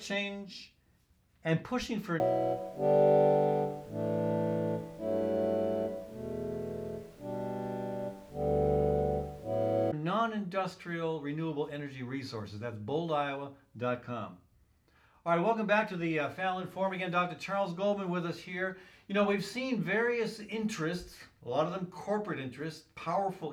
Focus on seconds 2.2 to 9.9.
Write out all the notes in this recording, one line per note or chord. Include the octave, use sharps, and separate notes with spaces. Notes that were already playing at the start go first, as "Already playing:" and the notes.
Already playing: B2 F#3 B3 E4
D3 G3 B3 D4 G4
A2 E3 A3 D4
G2 F#3 A3 E4
E2 B2 A3
B2 G3 D4
D2 D3 G3 B3
A2 F#3 B3 E4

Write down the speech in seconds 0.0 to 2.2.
change and pushing for